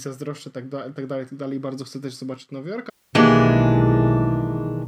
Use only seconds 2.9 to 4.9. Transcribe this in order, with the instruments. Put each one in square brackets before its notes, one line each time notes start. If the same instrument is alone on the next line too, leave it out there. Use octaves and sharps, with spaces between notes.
[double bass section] B1 [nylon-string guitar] D#3 A#3 G4 [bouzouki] E3 G#3 D4